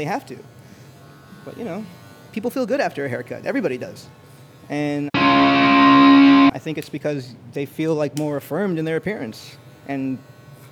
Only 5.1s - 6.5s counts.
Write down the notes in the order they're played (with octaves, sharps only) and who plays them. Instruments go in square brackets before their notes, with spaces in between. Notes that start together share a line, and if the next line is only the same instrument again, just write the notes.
[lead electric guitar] C#4 F4